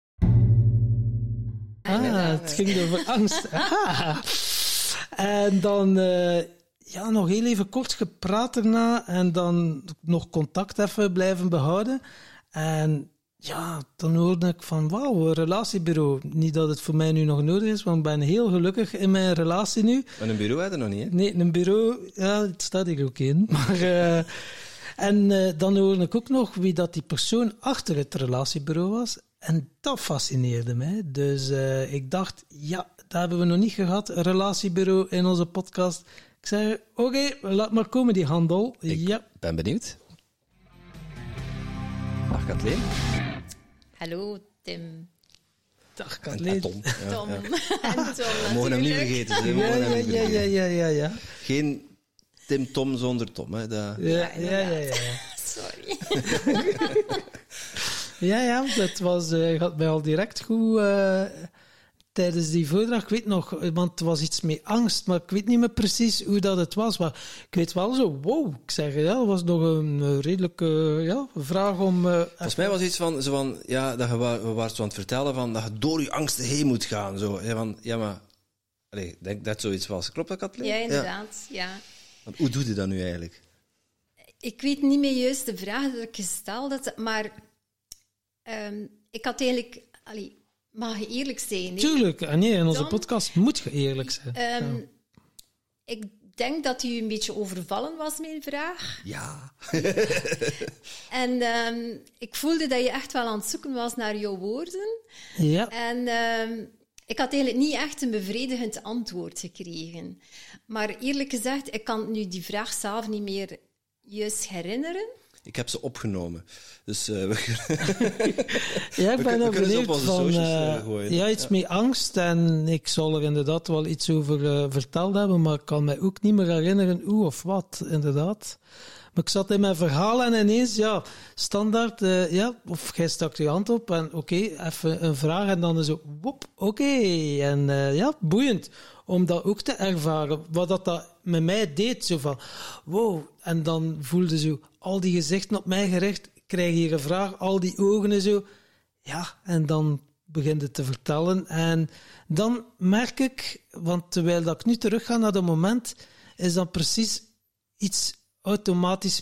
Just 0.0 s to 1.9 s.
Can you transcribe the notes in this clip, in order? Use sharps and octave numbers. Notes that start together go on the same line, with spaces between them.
G#1 A#2